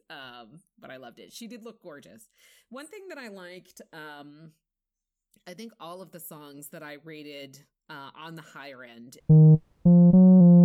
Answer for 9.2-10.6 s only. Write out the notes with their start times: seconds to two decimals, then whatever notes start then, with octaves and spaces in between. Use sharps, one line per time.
9.29 D#3
9.85 F3
10.13 F#3
10.41 F3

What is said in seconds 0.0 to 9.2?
Um, but I loved it. She did look gorgeous. One thing that I liked, um, I think all of the songs that I rated uh, on the higher end.